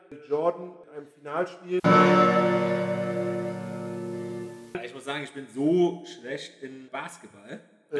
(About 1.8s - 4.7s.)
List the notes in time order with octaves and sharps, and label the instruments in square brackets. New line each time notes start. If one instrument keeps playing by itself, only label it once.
[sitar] A#2 D3 F#3